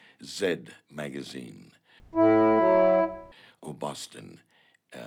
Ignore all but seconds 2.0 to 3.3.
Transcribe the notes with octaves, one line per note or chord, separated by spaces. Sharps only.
A2 E4
F#3